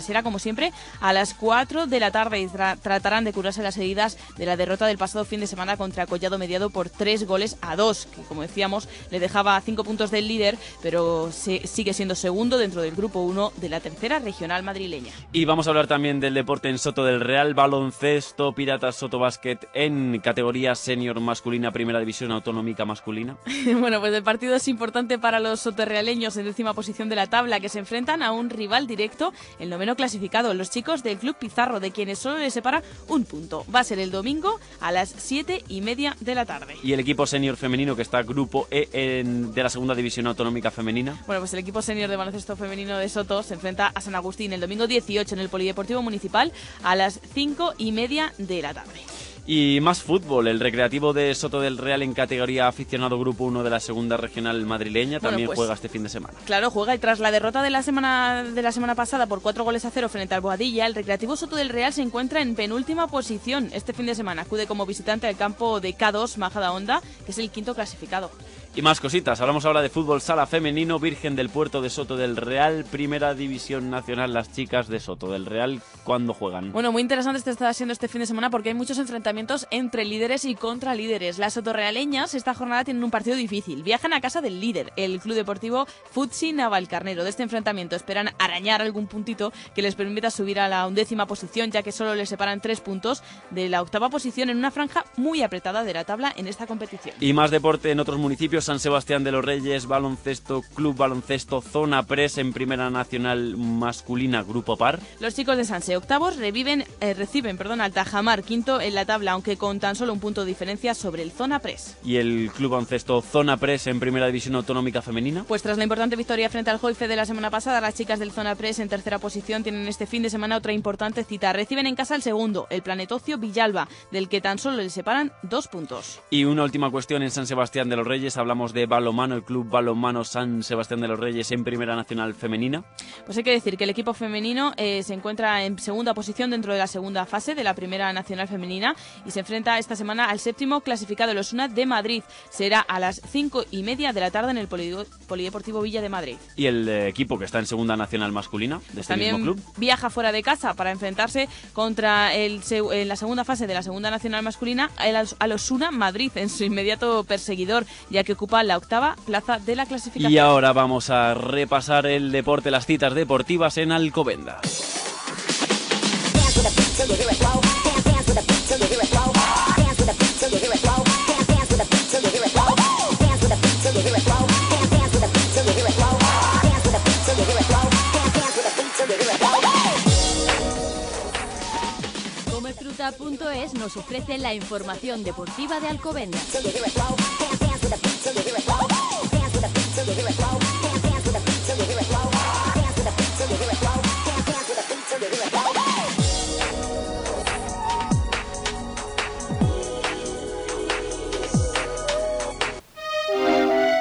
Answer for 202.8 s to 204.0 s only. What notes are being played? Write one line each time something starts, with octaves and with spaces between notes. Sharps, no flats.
D#5
C4 D#4 G4 F5
E5 F#5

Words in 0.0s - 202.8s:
Será como siempre a las 4 de la tarde y tra- tratarán de curarse las heridas de la derrota del pasado fin de semana contra Collado Mediado por 3 goles a 2, que como decíamos le dejaba a 5 puntos del líder, pero se- sigue siendo segundo dentro del grupo 1 de la tercera regional madrileña. Y vamos a hablar también del deporte en Soto del Real, baloncesto, Piratas Soto Basket en categoría senior masculina, primera división autonómica masculina. bueno, pues el partido es importante para los soterrealeños en décima posición de la tabla, que se enfrentan a un rival directo, el noveno clasificado, los chicos del Club Pizarro, de quienes solo les separa un punto. Va a ser el domingo a las siete y media de la tarde. Y el equipo senior femenino que está grupo E en- de la segunda división autonómica femenina. Bueno, pues el equipo senior de baloncesto femenino de Soto se enfrenta a San Agustín el domingo 18 en el Polideportivo Municipal a las cinco y media de la tarde. Y más fútbol, el recreativo de Soto del Real en categoría aficionado grupo 1 de la segunda regional madrileña Bueno, también pues- juega este fin de semana. Claro, juega y tras la derrota de la semana de la semana pasada por cuatro goles a cero frente al Boadilla, el Recreativo Soto del Real se encuentra en penúltima posición. Este fin de semana acude como visitante al campo de K2 Majada Honda, que es el quinto clasificado. Y más cositas, hablamos ahora de fútbol sala femenino, Virgen del Puerto de Soto del Real, primera división nacional, las chicas de Soto del Real, ¿cuándo juegan? Bueno, muy interesante este está siendo este fin de semana porque hay muchos enfrentamientos entre líderes y contra líderes. Las sotorrealeñas esta jornada tienen un partido difícil. Viajan a casa del líder, el Club Deportivo Futsi Navalcarnero. De este enfrentamiento esperan arañar algún puntito que les permita subir a la undécima posición, ya que solo les separan tres puntos de la octava posición en una franja muy apretada de la tabla en esta competición. Y más deporte en otros municipios, San Sebastián de los Reyes, baloncesto, club baloncesto, zona pres en primera nacional masculina, grupo par. Los chicos de Sanse octavos reviven, eh, reciben perdón, al Tajamar quinto en la tabla, aunque con tan solo un punto de diferencia sobre el Zona Press. Y el club baloncesto, zona pres en primera división autonómica femenina. Pues tras la importante victoria frente al Joife de la semana pasada, las chicas del Zona Press en tercera posición tienen este fin de semana otra importante cita. Reciben en casa el segundo, el Planetocio Villalba, del que tan solo les separan dos puntos. Y una última cuestión en San Sebastián de los Reyes, hablamos de balomano, el club balomano San Sebastián de los Reyes en primera nacional femenina. Pues hay que decir que el equipo femenino eh, se encuentra en segunda posición dentro de la segunda fase de la primera nacional femenina y se enfrenta esta semana al séptimo clasificado, el Osuna de Madrid. Será a las cinco y media de la tarde en el Polideportivo Villa de Madrid. Y el eh, equipo que está en segunda nacional masculina de este También mismo club. viaja fuera de casa para enfrentarse contra el en la segunda fase de la segunda nacional masculina el Os- al Osuna Madrid en su inmediato perseguidor, ya que ocupa la octava plaza de la clasificación. Y ahora vamos a repasar el deporte, las citas deportivas en Alcobendas. Comefruta.es nos ofrece la información deportiva de Alcobendas. beat till you hear it flow. Dance with the beat till hear it flow.